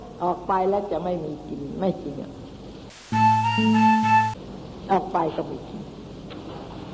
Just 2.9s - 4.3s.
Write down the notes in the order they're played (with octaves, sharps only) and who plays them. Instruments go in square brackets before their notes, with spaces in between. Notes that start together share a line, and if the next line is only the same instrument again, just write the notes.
[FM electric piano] A2 [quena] A5
[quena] A#5
[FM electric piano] A3
[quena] A5
[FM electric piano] A2 [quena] A5